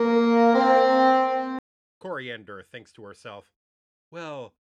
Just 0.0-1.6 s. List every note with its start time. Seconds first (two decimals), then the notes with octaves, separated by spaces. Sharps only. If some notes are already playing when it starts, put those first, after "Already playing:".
Already playing: A#3
0.53 C4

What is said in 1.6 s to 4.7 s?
Coriander thinks to herself, Well,